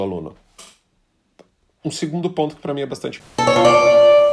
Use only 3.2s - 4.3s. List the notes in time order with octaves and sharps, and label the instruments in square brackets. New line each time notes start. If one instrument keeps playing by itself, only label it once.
[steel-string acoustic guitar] A4
C#5
F4
D5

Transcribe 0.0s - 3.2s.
aluno. Um segundo ponto que para mim é bastante